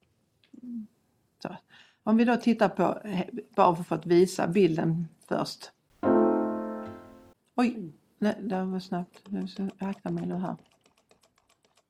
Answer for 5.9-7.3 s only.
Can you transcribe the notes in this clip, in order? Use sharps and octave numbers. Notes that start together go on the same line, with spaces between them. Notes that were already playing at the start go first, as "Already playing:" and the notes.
A3 C4 D#4 F4